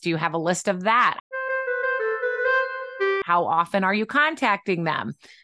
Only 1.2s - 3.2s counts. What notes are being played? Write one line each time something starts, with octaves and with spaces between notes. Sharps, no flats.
C5
C5
B4
C5
A4
B4
B4
C5
G4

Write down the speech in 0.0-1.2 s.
Do you have a list of that?